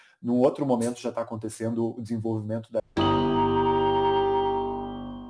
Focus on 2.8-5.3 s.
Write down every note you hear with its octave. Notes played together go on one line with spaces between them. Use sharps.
G1 E4 G4 A#5 D#6 F#7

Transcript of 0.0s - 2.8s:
num outro momento já está acontecendo o desenvolvimento da